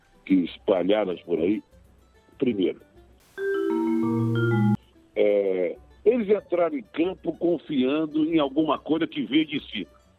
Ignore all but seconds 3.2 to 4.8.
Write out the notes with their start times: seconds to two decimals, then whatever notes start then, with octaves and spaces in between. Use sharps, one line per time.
3.38 G4
3.54 E4
3.70 A#3
3.87 A#3
4.03 A#2
4.19 A#2
4.35 F4
4.51 G#3